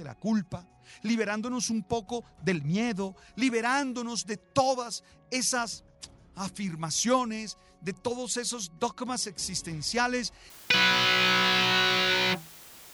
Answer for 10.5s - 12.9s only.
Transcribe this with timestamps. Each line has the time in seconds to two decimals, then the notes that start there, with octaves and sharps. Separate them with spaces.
10.71 F#3 B4